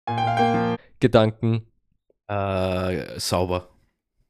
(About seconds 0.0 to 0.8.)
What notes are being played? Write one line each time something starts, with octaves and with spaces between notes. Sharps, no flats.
A#2 G#5
G5
A#2 F5
A#3 G5
F3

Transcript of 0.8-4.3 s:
Gedanken? Äh, sauber.